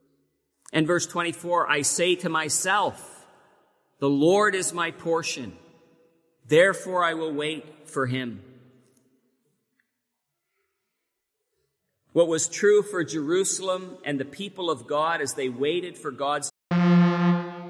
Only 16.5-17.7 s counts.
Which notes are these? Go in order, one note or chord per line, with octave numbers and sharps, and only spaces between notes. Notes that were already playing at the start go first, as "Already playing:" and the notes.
F3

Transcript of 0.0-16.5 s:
And verse 24, I say to myself, the Lord is my portion. Therefore I will wait for him. What was true for Jerusalem and the people of God as they waited for God's